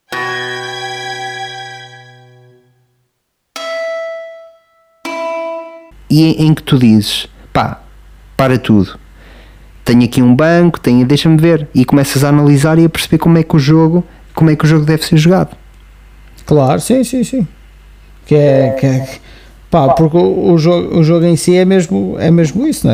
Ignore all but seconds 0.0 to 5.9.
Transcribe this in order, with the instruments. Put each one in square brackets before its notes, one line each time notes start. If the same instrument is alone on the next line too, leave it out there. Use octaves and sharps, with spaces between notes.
[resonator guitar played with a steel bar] B2 [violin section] G5 G#6 B6
[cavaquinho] E5
E4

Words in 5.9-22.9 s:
e em, em que tu dizes, pá, para tudo. Tenho aqui um banco, tenho, deixa-me ver e começas a analisar e a perceber como é que o jogo, como é que o jogo deve ser jogado. Claro, sim, sim, sim. Que é, que é- pá, porque o, o jogo, o jogo em si é mesmo, é mesmo isso, não